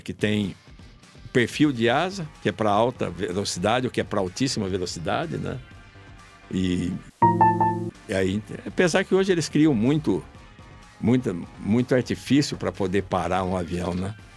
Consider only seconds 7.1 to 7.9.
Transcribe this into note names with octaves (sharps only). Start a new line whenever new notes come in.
A2 F3 A#5
A5
A5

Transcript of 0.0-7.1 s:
Que tem perfil de asa, que é para alta velocidade ou que é para altíssima velocidade, né? E,